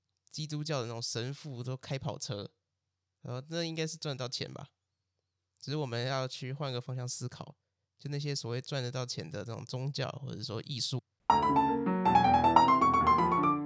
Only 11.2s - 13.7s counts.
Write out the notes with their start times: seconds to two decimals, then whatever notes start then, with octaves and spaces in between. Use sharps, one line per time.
11.30 D2 A#5
11.42 B5
11.49 C#3
11.56 A5
11.69 A#3
11.86 F#3
12.05 E1 A5
12.15 G#5
12.24 E2 G5
12.34 G#5
12.43 E3 A5
12.56 A#5
12.62 C3
12.68 C6
12.81 E1 C#6
12.94 C#6
13.00 D#2
13.07 C6
13.18 F3 B5
13.32 C#6
13.38 D3
13.43 D6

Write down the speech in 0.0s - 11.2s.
基督教的那种神父都开跑车，然后那应该是赚得到钱吧？只是我们要去换个方向思考，就那些所谓赚得到钱的这种宗教或者说艺术，